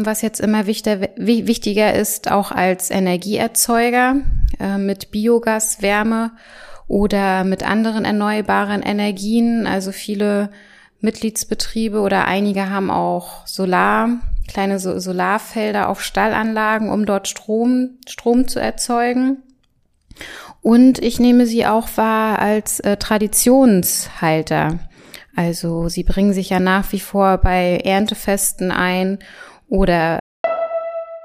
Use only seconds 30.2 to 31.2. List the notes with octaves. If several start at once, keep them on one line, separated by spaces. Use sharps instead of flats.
E5